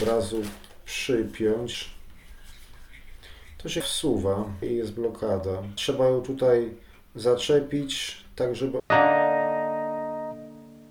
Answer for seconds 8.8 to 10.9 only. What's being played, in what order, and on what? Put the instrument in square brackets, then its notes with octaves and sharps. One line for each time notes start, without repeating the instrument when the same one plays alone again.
[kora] D3 A#3 D4 [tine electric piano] D#5 A#5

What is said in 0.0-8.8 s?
razu przypiąć. To się wsuwa i jest blokada. Trzeba ją tutaj zaczepić, tak żeby